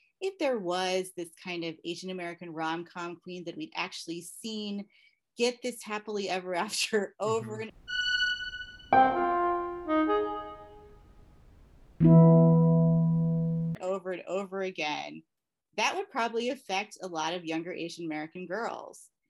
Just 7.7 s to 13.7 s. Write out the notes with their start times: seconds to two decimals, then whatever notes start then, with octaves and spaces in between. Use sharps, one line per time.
7.86 F#6
8.93 C4 G5
9.14 F4
9.86 D#4
10.08 G#4
12.00 E3 B3 E4